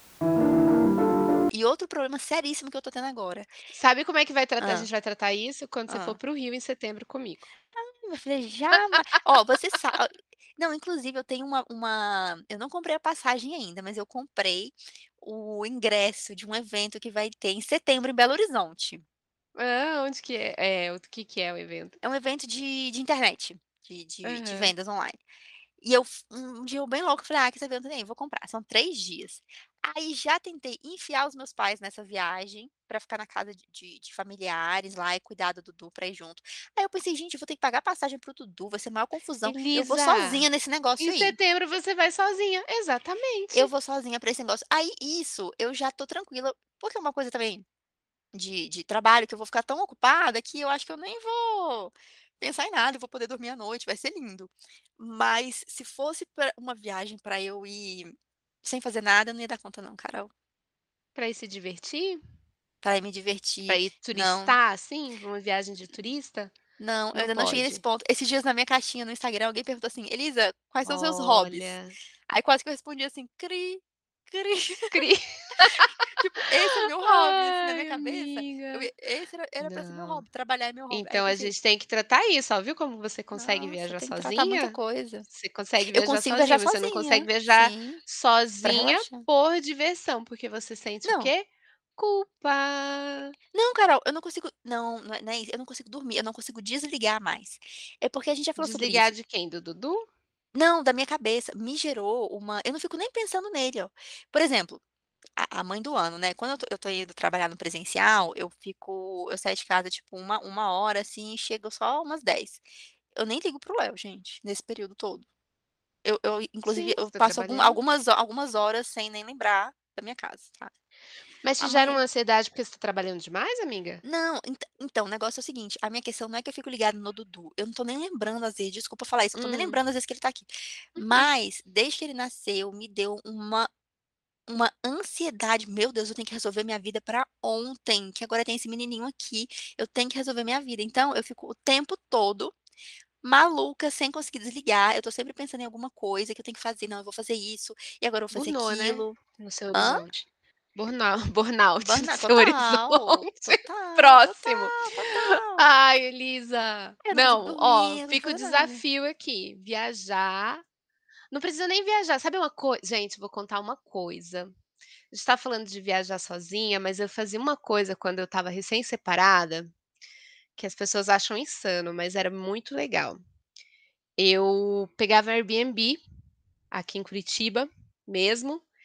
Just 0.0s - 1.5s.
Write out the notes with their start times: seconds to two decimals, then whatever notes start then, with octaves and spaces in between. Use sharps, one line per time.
0.21 E3
0.36 A#3 D4
0.52 E3
0.67 A#3 D4
0.82 G3
0.98 D4 F4 A4
1.12 G3
1.28 D4 F4 A4